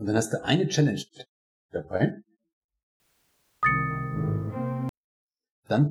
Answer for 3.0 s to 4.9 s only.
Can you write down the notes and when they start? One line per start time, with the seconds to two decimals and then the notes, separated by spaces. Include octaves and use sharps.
3.63 C2 D#3 D#6 A6 C#7
4.13 G#1 A2
4.50 C3 A#3 C4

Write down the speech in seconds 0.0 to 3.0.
dann hast du eine Challenge dabei.